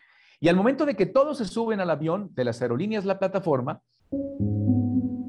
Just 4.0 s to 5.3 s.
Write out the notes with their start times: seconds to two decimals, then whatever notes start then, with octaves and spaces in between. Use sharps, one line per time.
4.12 C#4
4.39 G#2
4.67 B3
4.95 B3